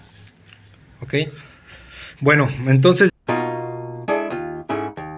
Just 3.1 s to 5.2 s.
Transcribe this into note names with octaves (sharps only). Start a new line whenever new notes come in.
B2 A#3 D#4 F4 F#4
G#3 D4 E4 G#4 A4 D5
D#2 F4
G#2 A3 C#4 E4 G#4
D#2